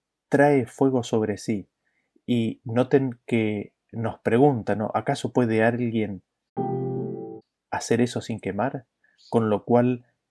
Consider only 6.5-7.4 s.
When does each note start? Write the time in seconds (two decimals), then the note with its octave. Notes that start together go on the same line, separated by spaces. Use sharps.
6.57 C3 F3 G#3 G4 G5
6.94 A2 F#3 A3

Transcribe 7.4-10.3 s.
hacer eso sin quemar? Con lo cual